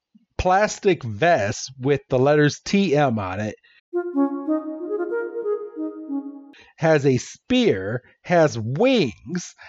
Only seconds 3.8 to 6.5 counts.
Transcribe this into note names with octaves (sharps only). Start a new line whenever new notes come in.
F4
C#4
D#4
F4
G#4
F4
A#4
A#4
G#4
D#4
C#4